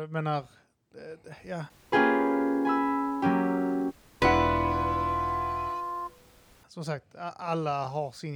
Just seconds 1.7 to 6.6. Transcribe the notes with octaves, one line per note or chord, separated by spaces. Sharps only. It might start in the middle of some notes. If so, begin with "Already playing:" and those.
A#3 C#4 F4 G4 G#4 B4
G#5 B5 E6
F#3 A#3 C#4 G4
E1 D4 E4 F4 B4 F#5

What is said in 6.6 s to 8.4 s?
som sagt, alla har sin